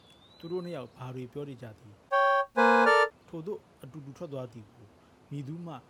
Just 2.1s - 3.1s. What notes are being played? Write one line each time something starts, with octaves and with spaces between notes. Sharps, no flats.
C#5 G5
A#3 B4 C5 G#5
A4 A#4 D5 F6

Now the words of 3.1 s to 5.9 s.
ထို့သို့အတူတူထွက်သွားသည်ကိုမိသူမှ